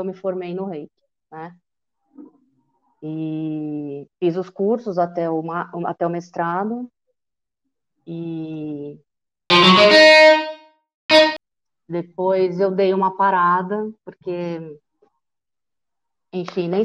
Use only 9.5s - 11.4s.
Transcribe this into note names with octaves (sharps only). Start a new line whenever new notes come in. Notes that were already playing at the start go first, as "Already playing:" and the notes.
F3
F#3
G#3
D#4
D#4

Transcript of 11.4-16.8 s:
depois eu dei uma parada, porque, enfim, nem